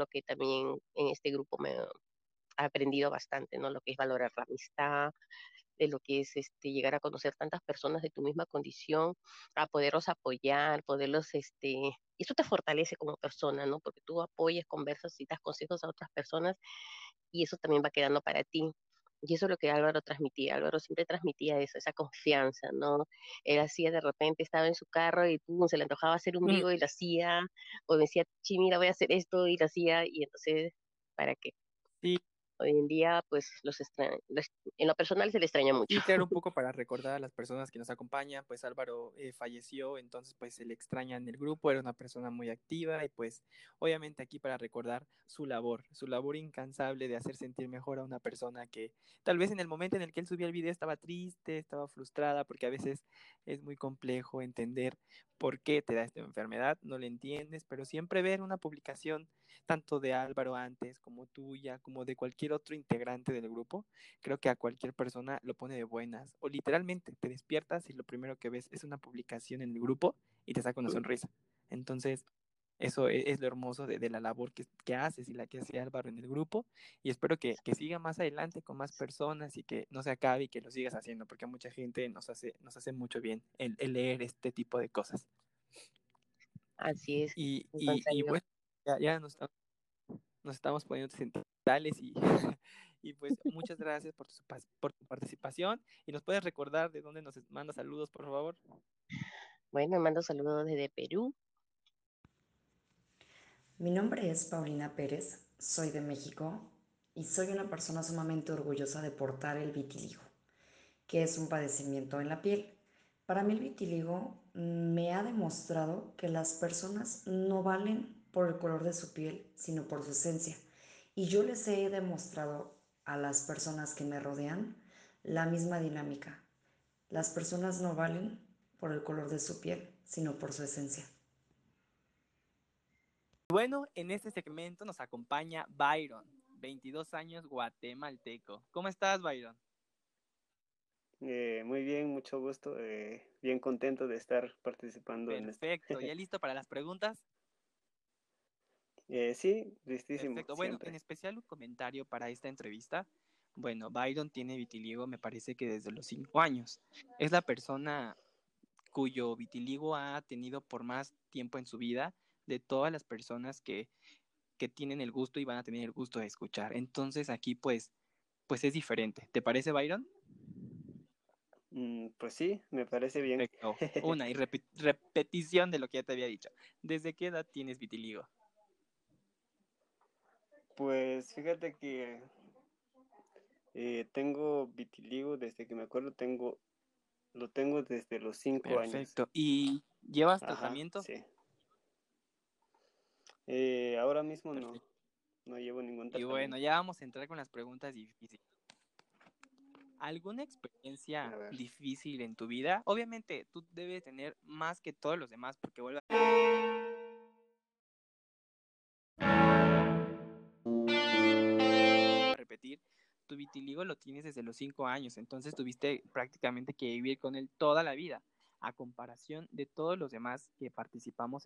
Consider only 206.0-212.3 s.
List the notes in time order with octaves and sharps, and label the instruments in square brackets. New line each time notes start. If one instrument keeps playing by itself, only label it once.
[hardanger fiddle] A3 A#4
[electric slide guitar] E2 [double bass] E3 A3 [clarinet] G3 [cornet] C#4
[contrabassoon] A#2
[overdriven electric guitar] D4
[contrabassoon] A2
[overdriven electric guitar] C4